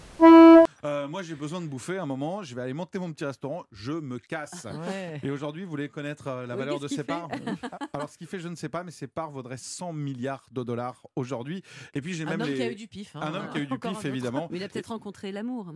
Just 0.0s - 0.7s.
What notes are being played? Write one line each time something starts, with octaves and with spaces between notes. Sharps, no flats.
E4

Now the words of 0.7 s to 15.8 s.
Euh, moi, j'ai besoin de bouffer un moment. Je vais aller monter mon petit restaurant. Je me casse. Ouais. Et aujourd'hui, vous voulez connaître euh, la Oui, valeur de qu'il parts Alors, ce qui fait, je ne sais pas, mais ces parts vaudraient 100 milliards de dollars aujourd'hui. Et puis, j'ai Un même homme les... qui a eu du pif. hein. Un homme qui a eu du un pif, évidemment. Mais il a peut-être rencontré l'amour.